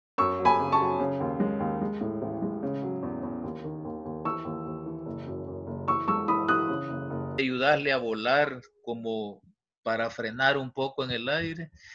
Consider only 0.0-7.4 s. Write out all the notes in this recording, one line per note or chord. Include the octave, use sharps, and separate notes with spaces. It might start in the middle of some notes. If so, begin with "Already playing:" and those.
F#2 C#6 E6
F#3
G#5 B5
C#3
A5 C#6
F#3
C#3
D#2
G#3
D#2
G#3
A2
A1
G#3
C#3
F#3
E2
E2
D#2
D#3
D#2
D#2
E3 C#6 E6
D#2
D#2
E3
F#1
F#2
F#2
F#1
E3 C#6 E6
G#3 C#6 E6
E3 B5 D#6
E3 D#6 F#6
C#3
F#1
F#1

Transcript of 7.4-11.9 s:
ayudarle a volar como para frenar un poco en el aire.